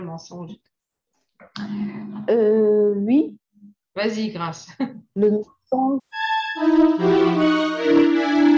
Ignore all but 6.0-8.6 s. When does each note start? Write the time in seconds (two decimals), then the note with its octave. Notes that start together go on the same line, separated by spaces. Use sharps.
6.10 A5 G#6
6.55 D#4 E4
6.97 F3 E4 F#4 G4
7.33 D#4 D#5 C#6 F#6
7.73 D4 E4 A#4
8.09 D4 E4 G#5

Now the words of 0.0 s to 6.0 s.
mensonge euh, Oui. Vas-y, Grâce. Le mensonge,